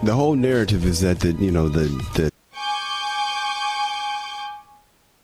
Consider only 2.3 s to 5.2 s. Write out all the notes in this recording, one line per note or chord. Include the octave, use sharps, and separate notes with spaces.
G#5 C#6 D6 G6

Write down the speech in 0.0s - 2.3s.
the whole narrative is that the you know the, the,